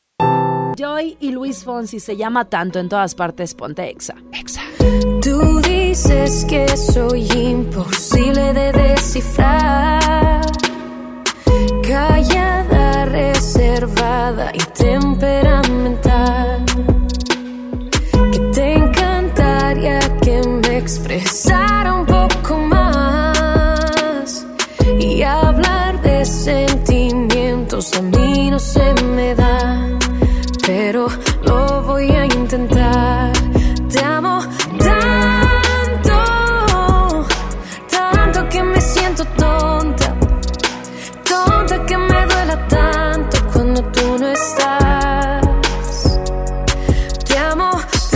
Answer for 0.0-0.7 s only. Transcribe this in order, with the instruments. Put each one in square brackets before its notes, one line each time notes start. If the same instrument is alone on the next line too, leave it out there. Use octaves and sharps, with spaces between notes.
[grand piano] C3 E3 A5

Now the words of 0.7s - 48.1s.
Joy y Luis Fonsi se llama tanto en todas partes. Ponte Exa. Exa. Tú dices que soy imposible de descifrar. Callada, reservada y temperamental. Que te encantaría que me expresara un poco más. Y hablar de sentimientos a mí no se me da. Pero